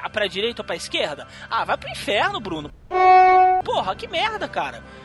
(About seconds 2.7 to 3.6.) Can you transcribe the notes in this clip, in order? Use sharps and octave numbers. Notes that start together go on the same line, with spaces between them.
F#4